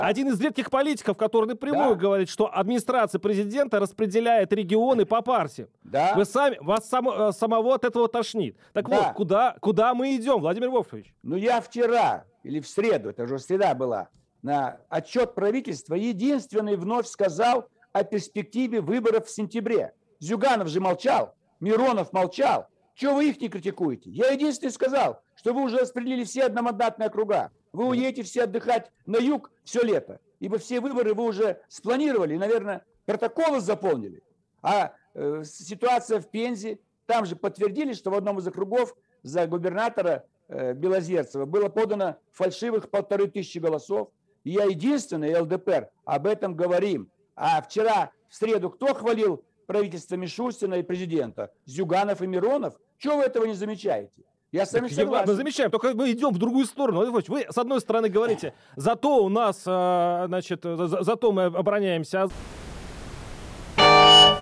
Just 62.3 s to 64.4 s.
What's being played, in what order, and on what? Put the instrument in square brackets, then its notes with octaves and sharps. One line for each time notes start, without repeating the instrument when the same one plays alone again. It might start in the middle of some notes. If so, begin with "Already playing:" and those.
[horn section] D#3 G#3 F#5 [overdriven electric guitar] D5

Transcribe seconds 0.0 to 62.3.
Один из редких политиков, который напрямую да. говорит, что администрация президента распределяет регионы по партиям. Да. Вы сами, вас само, э, самого от этого тошнит. Так да. вот, куда, куда мы идем, Владимир Вольфович? Ну, я вчера или в среду, это уже среда была, на отчет правительства единственный вновь сказал о перспективе выборов в сентябре. Зюганов же молчал, Миронов молчал. Чего вы их не критикуете? Я единственный сказал, что вы уже распределили все одномандатные округа. Вы уедете все отдыхать на юг все лето. Ибо все выборы вы уже спланировали и, наверное, протоколы заполнили. А э, ситуация в Пензе, там же подтвердили, что в одном из округов за губернатора э, Белозерцева было подано фальшивых полторы тысячи голосов. И я единственный, ЛДПР, об этом говорим. А вчера, в среду, кто хвалил правительства Мишустина и президента, Зюганов и Миронов. Чего вы этого не замечаете? Я с вами согласен. Мы замечаем, только мы идем в другую сторону. Вы, с одной стороны, говорите, зато у нас, а, значит, за, зато мы обороняемся от